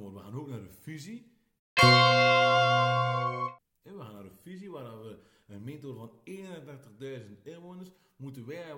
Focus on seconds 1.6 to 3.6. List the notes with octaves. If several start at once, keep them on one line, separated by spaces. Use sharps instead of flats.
B2 C5 F5 C6 C#6